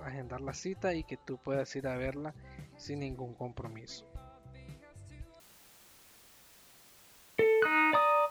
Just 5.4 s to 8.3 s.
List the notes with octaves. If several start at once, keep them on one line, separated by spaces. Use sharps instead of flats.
A4
D#4 D#6 F#6
D5 A#5 D#6